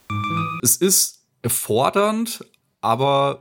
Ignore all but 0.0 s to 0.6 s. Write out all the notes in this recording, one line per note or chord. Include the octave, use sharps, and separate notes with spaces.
G#2 D6
D6
E3
D#6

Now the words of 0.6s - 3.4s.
es ist fordernd, aber